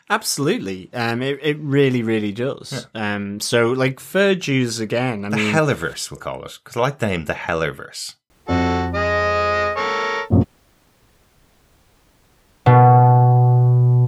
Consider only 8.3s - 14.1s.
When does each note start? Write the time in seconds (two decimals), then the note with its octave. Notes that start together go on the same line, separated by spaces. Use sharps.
8.49 F2 F#4 A4
8.94 G#3 D#5
9.77 A4 A#4 C#5
10.30 F1 A#1 F#2
12.66 B2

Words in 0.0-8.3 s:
Absolutely. Um, it, it really, really does. Um, so like Fur Jews again. I The mean, Helliverse, we'll call it, because I like the name, the Helliverse.